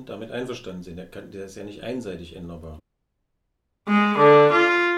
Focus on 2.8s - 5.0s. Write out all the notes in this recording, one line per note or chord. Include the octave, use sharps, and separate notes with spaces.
G#3
D3
F4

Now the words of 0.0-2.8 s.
damit einverstanden sind. Der, kann, der ist ja nicht einseitig änderbar.